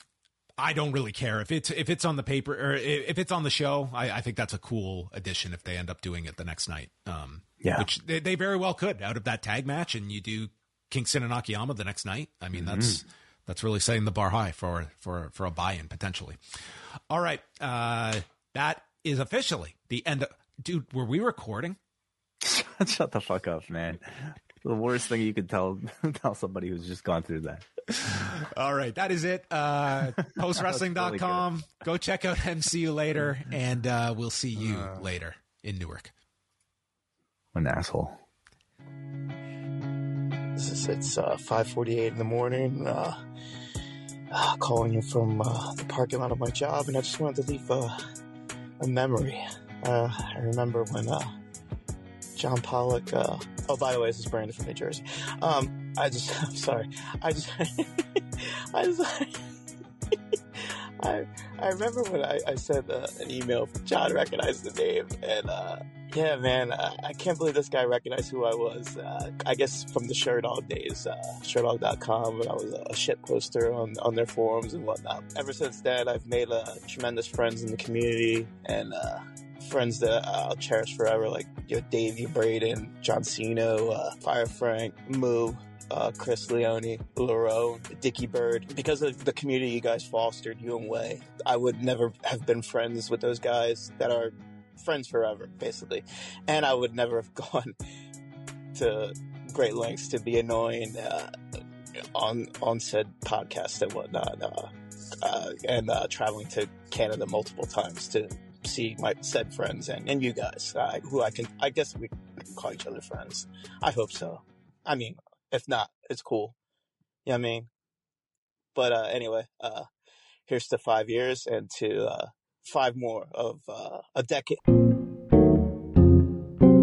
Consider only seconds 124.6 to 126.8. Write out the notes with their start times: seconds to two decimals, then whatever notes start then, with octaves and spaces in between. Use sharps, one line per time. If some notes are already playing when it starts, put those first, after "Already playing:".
124.68 A#2 F3 C4
125.32 D#2 D#3 F#3 A3
125.96 F2 C#3 F3
126.61 C3 F#3 C4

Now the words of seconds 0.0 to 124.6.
I don't really care if it's if it's on the paper or if it's on the show. I, I think that's a cool addition if they end up doing it the next night. Um, yeah, which they, they, very well could out of that tag match, and you do Kingston and Akiyama the next night. I mean, mm-hmm. that's that's really setting the bar high for for for a buy-in potentially. All right, uh, that is officially the end. of Dude, were we recording? Shut the fuck up, man the worst thing you could tell tell somebody who's just gone through that. All right, that is it. Uh, postwrestling.com. Really Go check out MCU later, and uh, we'll see you uh, later in Newark. An asshole. This is it's uh, five forty eight in the morning. Uh, uh, calling you from uh, the parking lot of my job, and I just wanted to leave a, a memory. Uh, I remember when uh, John Pollock. Uh, oh, by the way, this is Brandon from New Jersey. Um, I just, I'm sorry. I just, I just, I, I remember when I, I sent uh, an email. John recognized the name, and uh, yeah, man, I, I, can't believe this guy recognized who I was. Uh, I guess from the Sherdog days, uh, Sherdog.com, when I was a shit poster on, on their forums and whatnot. Ever since then, I've made uh, tremendous friends in the community, and uh, friends that I'll cherish forever, like you know, Davey Braden, John Cena, uh, Fire Frank, Moo, uh, Chris Leone, Laro, Dickie Bird. Because of the community you guys fostered, you and Wai, I would never have been friends with those guys that are friends forever, basically. And I would never have gone to great lengths to be annoying uh, on on said podcast and whatnot, uh, uh, and uh, traveling to Canada multiple times to see my said friends and, and you guys, uh, who I can, I guess we can call each other friends. I hope so. I mean, if not, it's cool. You know what I mean? But, uh, anyway, uh, here's to five years and to, uh, five more of, uh, a decade.